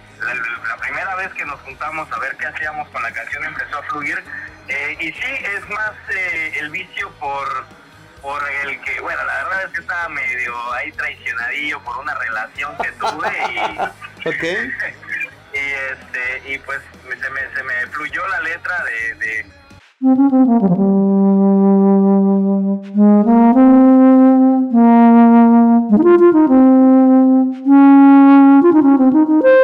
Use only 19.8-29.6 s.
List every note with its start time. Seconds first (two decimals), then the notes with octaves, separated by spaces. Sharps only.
20.02 C4
20.17 C#4
20.31 C4
20.46 A#3
20.61 G3
20.69 F3
20.77 G3
22.95 G#3
23.25 A#3
23.54 C4
24.72 A#3
25.90 G#3
25.98 D#4
26.04 F4
26.19 F4
26.33 D#4
26.48 C4
27.66 C#4
28.63 F4
28.73 D#4
28.83 C#4
28.98 C4
29.13 D#4
29.27 D#4
29.43 C5